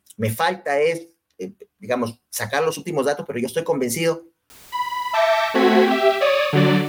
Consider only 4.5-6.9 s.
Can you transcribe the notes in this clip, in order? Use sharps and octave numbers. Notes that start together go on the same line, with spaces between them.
B5
E5 A5 D6 G6 A#6 C#7
A3 C4 F#4 G#6 B6
G4 E5
C#5 D5 D#6
D3 F#3 D5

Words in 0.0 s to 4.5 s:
me falta es eh, digamos, sacar los últimos datos, pero yo estoy convencido